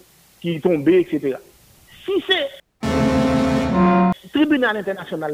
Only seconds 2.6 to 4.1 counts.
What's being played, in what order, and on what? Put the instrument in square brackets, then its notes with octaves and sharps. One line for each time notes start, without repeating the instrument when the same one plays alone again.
[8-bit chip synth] D#2 C#3 A3 [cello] C4
[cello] F#3 F4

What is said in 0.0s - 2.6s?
qui est tombé, etc. Si c'est